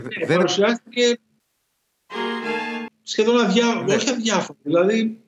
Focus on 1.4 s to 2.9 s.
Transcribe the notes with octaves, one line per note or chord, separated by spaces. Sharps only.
G3 A#3 F#4 G#4 A#5 C6
D#3 A3 A#3 F5 G#5 A5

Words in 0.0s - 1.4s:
ε, δεν, παρουσιάστηκε